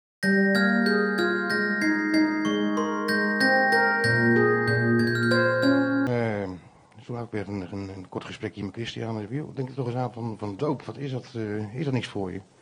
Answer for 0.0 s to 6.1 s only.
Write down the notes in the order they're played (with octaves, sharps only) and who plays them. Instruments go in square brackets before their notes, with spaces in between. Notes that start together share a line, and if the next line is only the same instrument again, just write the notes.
[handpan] G3 [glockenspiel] G6 A#6
[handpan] A#3 [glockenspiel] F6 G#6
[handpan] G#4 [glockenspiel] G6
[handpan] F4 [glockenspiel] F6 G#6
[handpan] G#3 [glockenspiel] G6 A#6
[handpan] D#4 [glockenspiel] G#6 C7
[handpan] D#4 [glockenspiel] G#6 C7
[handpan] G#3 [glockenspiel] C#6
[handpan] A#4 [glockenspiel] C6
[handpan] G#3 [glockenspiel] G6 A#6
[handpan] C4 [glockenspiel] G6 A#6
[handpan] A#4 [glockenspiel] G6 A#6
[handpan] A#2 [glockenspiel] G6 A#6
[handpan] G#4
[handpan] A#2 [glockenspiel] G6
[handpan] A#2 [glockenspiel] G#6
[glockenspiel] G6
F6
G6
[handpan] C5 [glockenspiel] F6 G#6
[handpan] C#4 [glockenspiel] F6 G#6